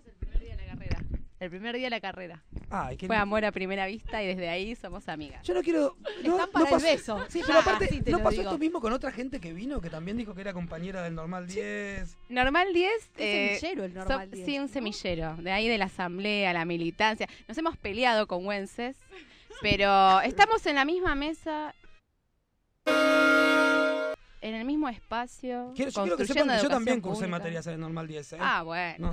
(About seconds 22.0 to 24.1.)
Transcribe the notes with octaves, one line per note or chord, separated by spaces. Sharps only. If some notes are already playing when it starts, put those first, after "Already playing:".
C#4 D#4 A#4 C5